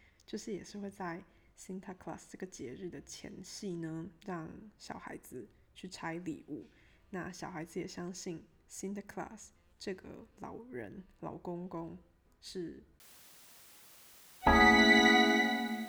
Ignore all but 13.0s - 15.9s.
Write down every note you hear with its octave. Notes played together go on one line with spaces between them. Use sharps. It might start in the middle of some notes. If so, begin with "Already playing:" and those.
A3 A#3 C#4 E4 G#4 F#5 B6